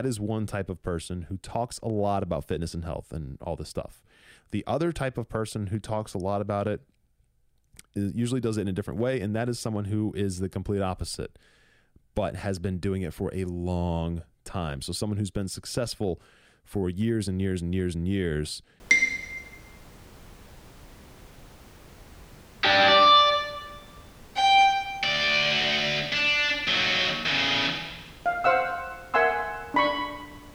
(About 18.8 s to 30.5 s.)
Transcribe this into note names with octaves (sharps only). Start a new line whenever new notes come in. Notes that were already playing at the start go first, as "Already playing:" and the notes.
C7
D4 G4
D5
G5
D2 D5
D4
D#2 F#3
E2 C#3
F5
C5 F5 F#5 E6
A#4 E5 F#5 G#5 C6 E6
D4 B5 C#6